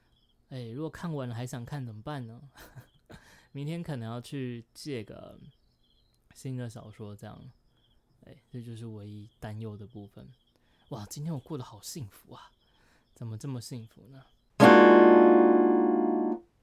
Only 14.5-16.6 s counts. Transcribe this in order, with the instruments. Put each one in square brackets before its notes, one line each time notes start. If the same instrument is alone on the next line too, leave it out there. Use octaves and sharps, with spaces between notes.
[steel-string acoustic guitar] G#3 A#3 D4 D#4 F4 F#4